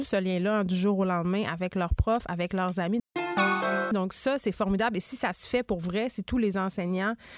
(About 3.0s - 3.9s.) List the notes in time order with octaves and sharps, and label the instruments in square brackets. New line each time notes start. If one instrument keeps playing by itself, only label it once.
[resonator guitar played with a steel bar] F4 A5
[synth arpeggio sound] G3 C#6 D#6 [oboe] F#5
[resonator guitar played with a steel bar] C5 [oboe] E5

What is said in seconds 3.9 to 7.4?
Donc ça, c'est formidable. Et si ça se fait pour vrai, si tous les enseignants